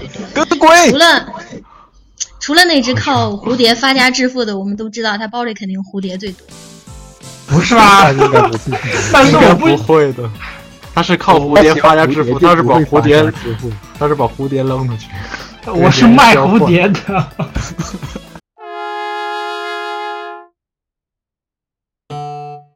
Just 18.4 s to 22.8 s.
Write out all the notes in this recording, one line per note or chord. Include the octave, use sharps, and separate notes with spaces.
F4 G#4 F5 G#5
D3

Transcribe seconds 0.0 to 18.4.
跟鬼。除了除了那只靠蝴蝶发家致富的，我们都知道他包里肯定蝴蝶最多。不是吧？但是我不会的，他是靠蝴蝶发家致富，他是把蝴蝶，他是把蝴蝶扔出去。我是卖蝴蝶的。